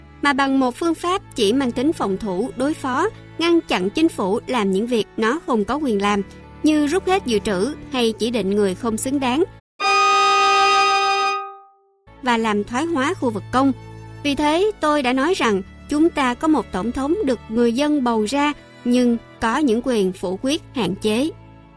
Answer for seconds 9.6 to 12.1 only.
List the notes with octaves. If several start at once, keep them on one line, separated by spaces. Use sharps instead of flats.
G4 D#6